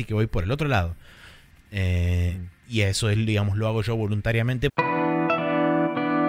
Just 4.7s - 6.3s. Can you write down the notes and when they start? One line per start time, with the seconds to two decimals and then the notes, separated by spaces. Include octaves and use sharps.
4.78 E3 B3 D4 B4
5.30 E5
5.38 E3 B3 D4 D5
5.97 E3 B3 D4 D5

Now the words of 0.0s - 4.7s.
que voy por el otro lado. Eh, y eso es, digamos, lo hago yo voluntariamente